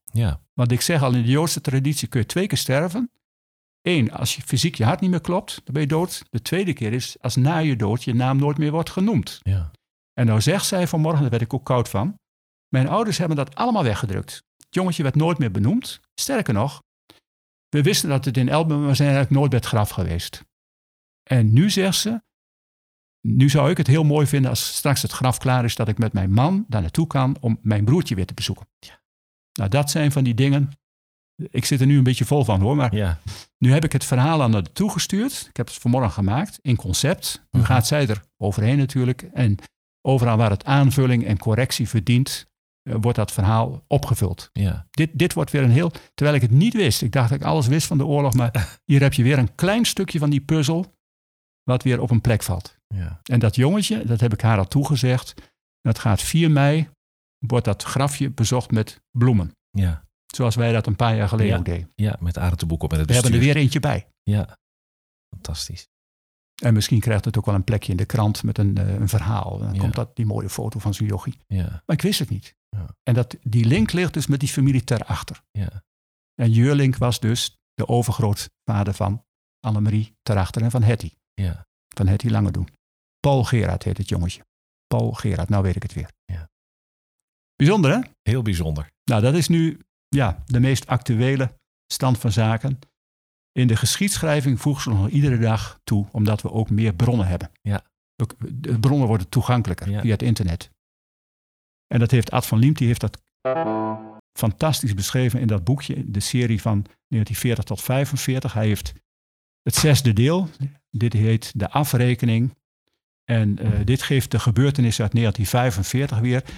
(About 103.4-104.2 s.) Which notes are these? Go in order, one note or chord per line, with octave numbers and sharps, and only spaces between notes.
C3
E3
A2